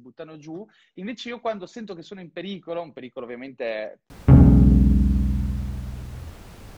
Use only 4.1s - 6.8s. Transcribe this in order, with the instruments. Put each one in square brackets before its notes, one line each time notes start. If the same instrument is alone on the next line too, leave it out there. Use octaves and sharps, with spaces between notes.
[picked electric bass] E1 B1 C#3